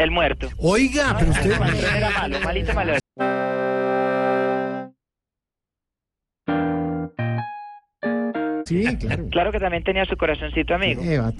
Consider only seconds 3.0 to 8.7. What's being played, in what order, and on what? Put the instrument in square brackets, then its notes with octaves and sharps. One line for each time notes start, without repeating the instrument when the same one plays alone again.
[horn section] C3 G3 C4
[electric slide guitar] E2 D4 A#4 B4 F5 G5
A#2 D#5 G5
G#5
A#3 G#4 D5
D#4 A#4 F5